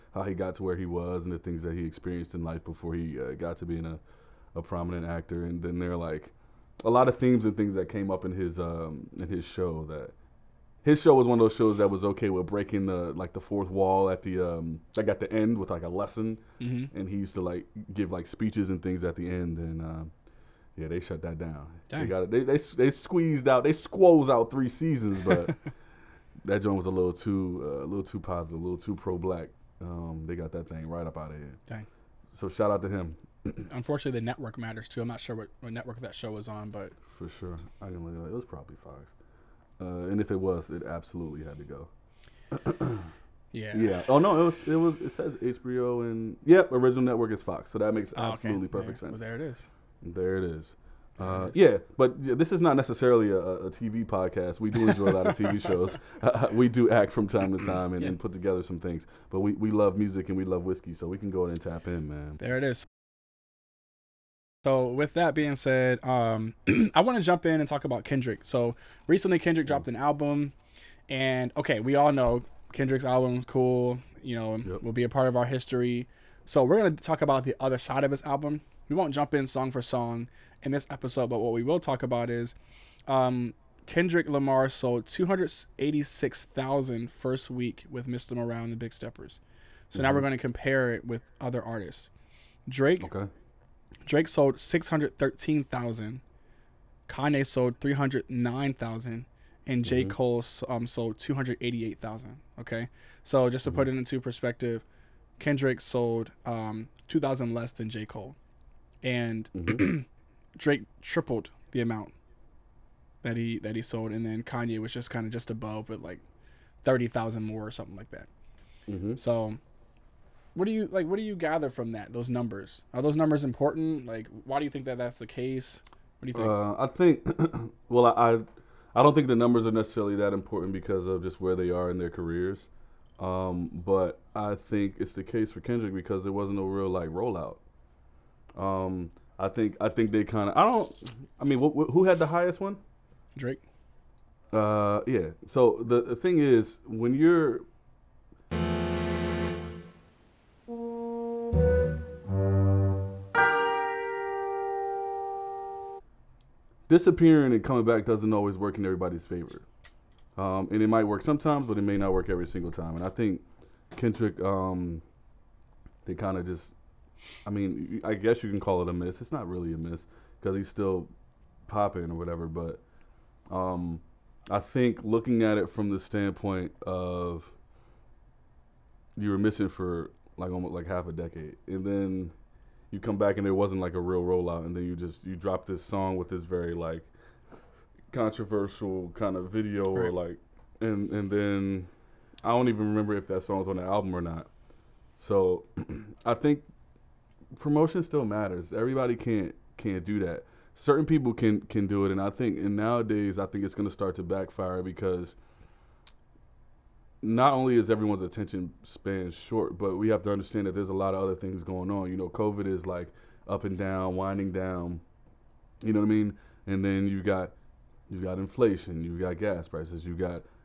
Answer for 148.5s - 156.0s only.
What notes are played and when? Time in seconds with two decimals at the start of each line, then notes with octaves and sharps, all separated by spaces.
148.51 E2 F3 A3
150.69 A#3
151.53 D#2 D#3 F#3 B4
152.25 G2
153.35 G4 A#4